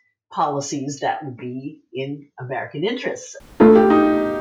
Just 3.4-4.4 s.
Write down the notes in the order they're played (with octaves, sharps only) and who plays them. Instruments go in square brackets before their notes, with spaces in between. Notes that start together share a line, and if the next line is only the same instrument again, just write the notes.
[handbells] A3 D4 A4 [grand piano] F4
[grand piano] G4
D#4